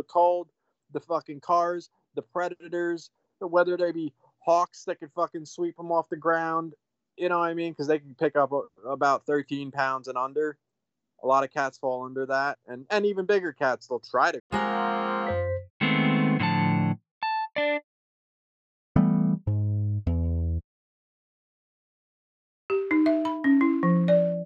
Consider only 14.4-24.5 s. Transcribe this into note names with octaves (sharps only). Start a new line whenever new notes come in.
F3 G#3 A#3 C4 A#4 F#5
F#2 C5 B6
D#3 G#3 A3 B3 C4
A2 D3 F3 A5
A5
D4 D5
E3 G3 A3 B3
G#2
E2
G4
D#4
E5
B5
C#4
E4
F3
D5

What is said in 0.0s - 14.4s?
the cold, the fucking cars, the predators, the whether they be hawks that could fucking sweep them off the ground. You know what I mean? Because they can pick up about 13 pounds and under. A lot of cats fall under that, and and even bigger cats they'll try to